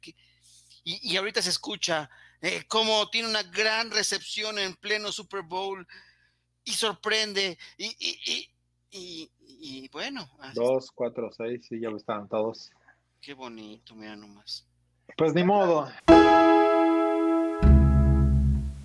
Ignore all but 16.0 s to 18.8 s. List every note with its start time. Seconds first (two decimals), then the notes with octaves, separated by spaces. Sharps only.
16.08 E4 F4 G#4
17.62 C#2 C3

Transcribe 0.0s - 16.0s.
¿Qué? Y, y ahorita se escucha eh, cómo tiene una gran recepción en pleno Super Bowl y sorprende. Y, y, y, y, y bueno, así- Dos, cuatro, seis, sí, ya lo estaban todos. qué bonito, mira nomás. Pues ni modo.